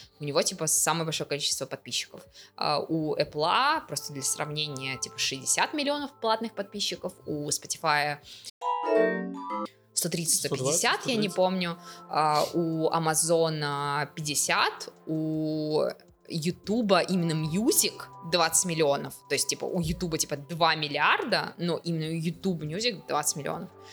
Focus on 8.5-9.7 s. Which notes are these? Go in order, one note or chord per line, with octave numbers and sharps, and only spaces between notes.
B4 F5 G5 G#5 A#5 B5
D#4 F4 A4 A#4 C#5 E5
F#3 A#3 G4 D5 C#6
C#4
A5 B5 D6
G#3 E4 C5 D6 D#6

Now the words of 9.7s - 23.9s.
130-150, я не помню, а у Amazon 50, у Ютуба именно Music 20 миллионов. То есть, типа, у Ютуба, типа, 2 миллиарда, но именно у YouTube Music 20 миллионов.